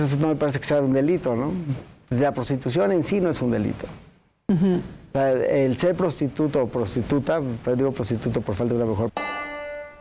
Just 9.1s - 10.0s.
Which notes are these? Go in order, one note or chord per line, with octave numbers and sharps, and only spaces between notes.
D4